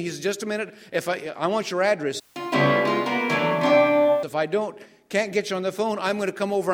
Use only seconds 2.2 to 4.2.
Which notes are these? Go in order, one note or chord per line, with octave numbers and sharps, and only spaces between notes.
F4
C#3 G3 A3 B3 E4 F4
G#3 F4
A#3 B3 A#4
E3 F#3 A3 D4
C3 D4 G5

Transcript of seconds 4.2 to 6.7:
If I don't, can't get you on the phone, I'm going to come over.